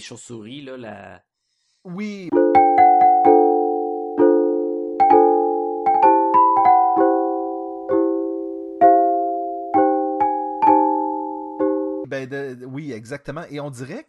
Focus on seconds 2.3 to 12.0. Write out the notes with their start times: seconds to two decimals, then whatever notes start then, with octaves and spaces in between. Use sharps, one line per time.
2.32 D4 F4 A4 C5
2.55 G5
2.78 F#5
3.01 F#5
3.25 D4 F4 A4 C5 G5
4.18 D4 F4 A4 C5
5.00 G5
5.10 D4 F4 A4 C5 G#5
5.86 G5
5.94 G#5
6.03 E4 G4 C5 A5
6.34 B5
6.57 G5
6.65 F#5
6.96 E4 G4 C5
7.89 E4 G4 C5
8.81 E4 G4 C5 F5
9.74 D#4 G4 C5 G5
10.20 G#5
10.62 A5
10.67 D#4 G4 C5 G#5
11.59 D#4 G4 C5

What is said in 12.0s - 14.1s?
ben de- oui, exactement. Et on dirait